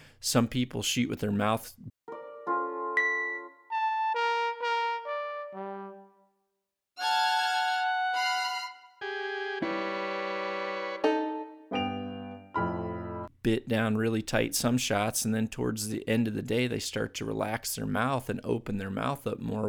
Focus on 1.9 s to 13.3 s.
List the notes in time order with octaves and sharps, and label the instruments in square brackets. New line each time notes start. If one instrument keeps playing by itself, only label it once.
[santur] A#4 D5
C#4 F4 A4
[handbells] B6
[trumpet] A5
A#4
A#4
D5
G3
[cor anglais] F#5 [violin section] A5 F6 G#6
[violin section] B5 F6 C7
[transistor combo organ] G4 G#4
[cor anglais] G3 [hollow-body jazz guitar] E4 [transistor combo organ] B4 C#5
[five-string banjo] D#4 A4
[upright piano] G2 B3 G5 D7 F7
F2 A2 B5 F6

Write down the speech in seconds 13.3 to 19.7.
bit down really tight some shots, and then towards the end of the day, they start to relax their mouth and open their mouth up more.